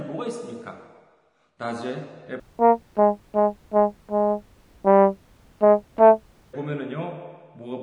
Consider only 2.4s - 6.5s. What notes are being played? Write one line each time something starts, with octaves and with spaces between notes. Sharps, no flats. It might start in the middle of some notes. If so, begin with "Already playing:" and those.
A#3
G#3
G#3
G#3
G#3
G3
G#3
A3